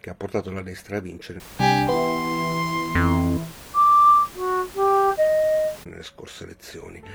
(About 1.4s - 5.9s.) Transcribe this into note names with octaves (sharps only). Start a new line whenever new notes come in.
C2 D4 G4 G#5
E3 B3 E4 C6
F2
D6
F#4
G4
D#5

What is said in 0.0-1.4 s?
che ha portato la destra a vincere